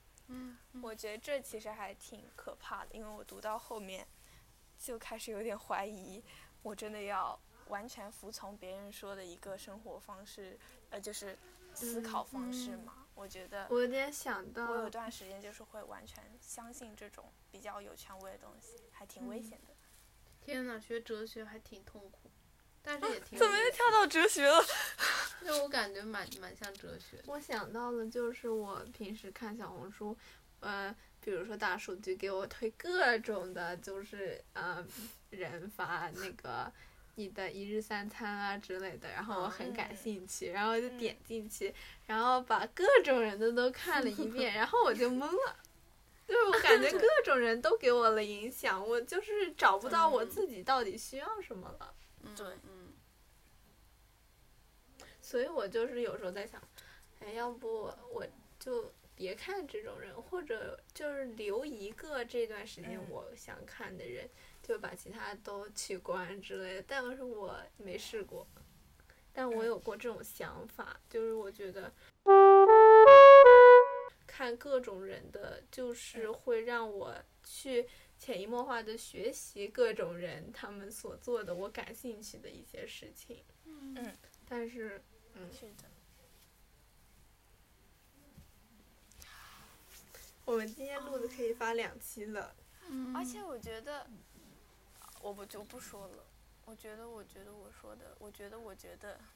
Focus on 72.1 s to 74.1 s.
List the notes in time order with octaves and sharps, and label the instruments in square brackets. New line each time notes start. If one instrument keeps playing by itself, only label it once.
[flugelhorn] G4
A4
C#5
B4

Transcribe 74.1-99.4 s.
看各种人的，就是嗯会让我去潜移默化的学习各种人他们所做的我感兴趣的一些事情。嗯，但是，嗯，是的。我们今天录的可以发两期了。嗯而且我觉得，我不就不说了。我觉得，我觉得我说的，我觉得我觉得